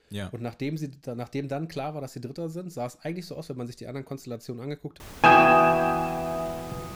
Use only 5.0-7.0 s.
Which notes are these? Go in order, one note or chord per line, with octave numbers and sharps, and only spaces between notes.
E3 B3 F#4 E5 G5 G#5 D#6 E7